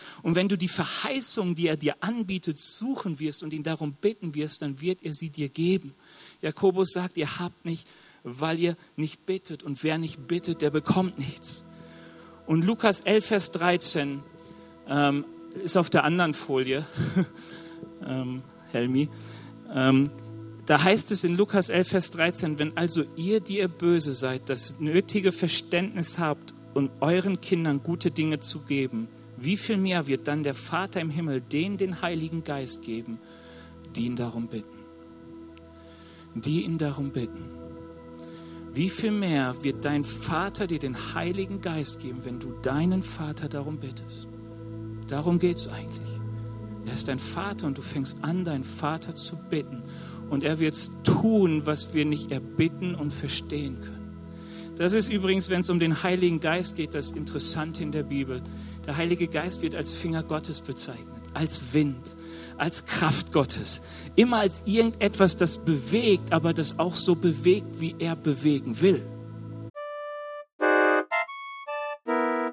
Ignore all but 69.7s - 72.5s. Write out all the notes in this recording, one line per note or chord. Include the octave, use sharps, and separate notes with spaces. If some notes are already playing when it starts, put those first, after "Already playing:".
D5
D#4 F#4 G#4 C5 D5
E5 F5 A5 A#5 C6
C#6
D5 A5
B3 E4 A#4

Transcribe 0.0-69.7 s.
Und wenn du die Verheißung, die er dir anbietet, suchen wirst und ihn darum bitten wirst, dann wird er sie dir geben. Jakobus sagt, ihr habt nicht, weil ihr nicht bittet. Und wer nicht bittet, der bekommt nichts. Und Lukas 11, Vers 13 ähm, ist auf der anderen Folie, ähm, Helmi. Ähm, da heißt es in Lukas 11, Vers 13, wenn also ihr, die ihr böse seid, das nötige Verständnis habt und euren Kindern gute Dinge zu geben, wie viel mehr wird dann der Vater im Himmel denen den Heiligen Geist geben, die ihn darum bitten? Die ihn darum bitten. Wie viel mehr wird dein Vater dir den Heiligen Geist geben, wenn du deinen Vater darum bittest? Darum geht es eigentlich. Er ist dein Vater und du fängst an, deinen Vater zu bitten. Und er wird tun, was wir nicht erbitten und verstehen können. Das ist übrigens, wenn es um den Heiligen Geist geht, das Interessante in der Bibel. Der Heilige Geist wird als Finger Gottes bezeichnet, als Wind, als Kraft Gottes. Immer als irgendetwas, das bewegt, aber das auch so bewegt, wie er bewegen will.